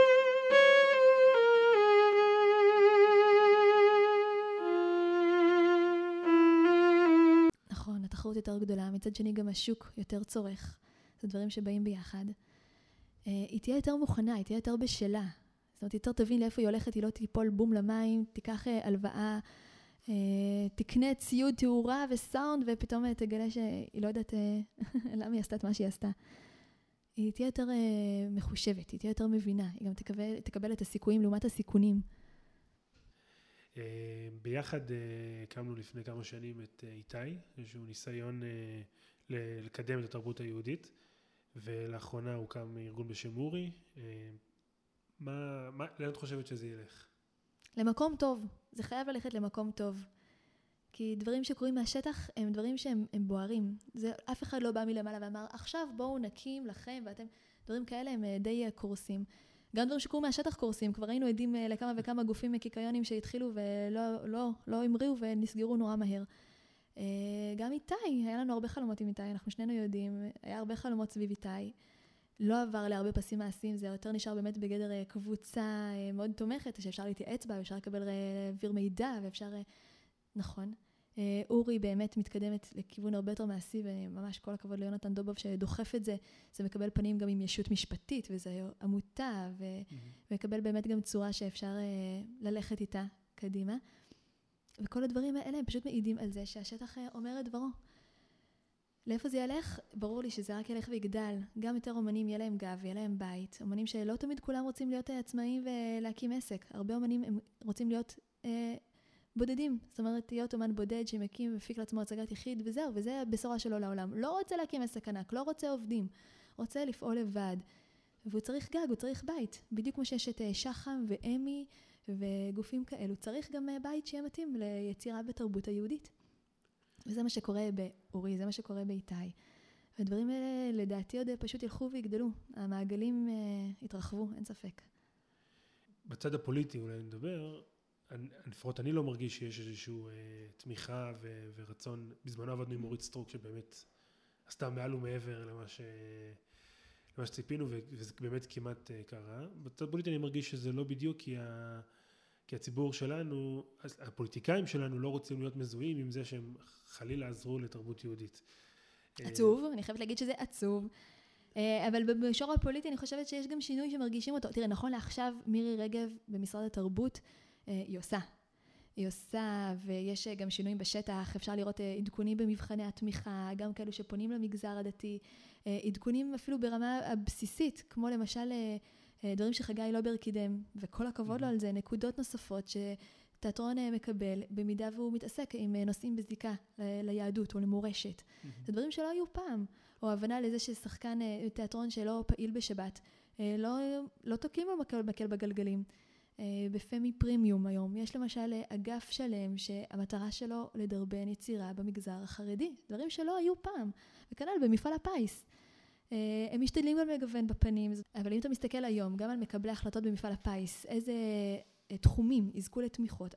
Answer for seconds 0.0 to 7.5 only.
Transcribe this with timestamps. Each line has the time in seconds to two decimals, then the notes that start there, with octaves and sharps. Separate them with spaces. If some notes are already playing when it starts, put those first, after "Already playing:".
Already playing: C5
0.52 C#5
0.93 C5
1.35 A#4
1.75 G#4
2.16 G#4
4.61 F4
6.25 E4
6.65 F4
7.06 E4